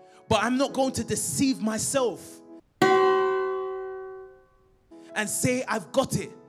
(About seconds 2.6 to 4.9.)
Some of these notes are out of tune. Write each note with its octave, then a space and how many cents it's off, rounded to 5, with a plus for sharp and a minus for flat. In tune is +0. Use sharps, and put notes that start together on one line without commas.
F#4 +45 C5 +0 B5 +0